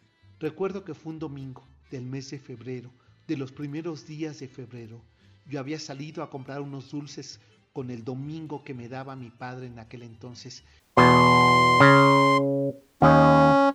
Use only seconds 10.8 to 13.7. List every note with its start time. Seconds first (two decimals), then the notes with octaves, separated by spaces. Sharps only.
10.97 E2 B2 C6
11.80 C#3
13.02 D#2 C#4 D#5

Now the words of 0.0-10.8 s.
Recuerdo que fue un domingo del mes de febrero, de los primeros días de febrero, yo había salido a comprar unos dulces con el domingo que me daba mi padre en aquel entonces,